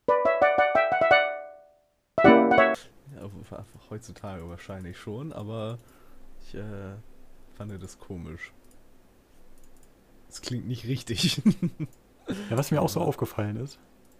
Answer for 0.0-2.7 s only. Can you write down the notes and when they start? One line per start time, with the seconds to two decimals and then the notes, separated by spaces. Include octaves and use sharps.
0.08 B4 D5
0.25 C#5 E5
0.42 D5 F#5
0.58 D5 F#5
0.75 E5 G5
0.92 F#5
1.01 E5
1.11 D5 F#5
2.18 E5
2.24 A#3 C#4 E4 G4 D5 F#5
2.51 F#5
2.58 C#5 E5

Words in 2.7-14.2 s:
Ja, heutzutage wahrscheinlich schon, aber ich äh, fand das komisch. Es klingt nicht richtig. Ja, was mir auch so aufgefallen ist,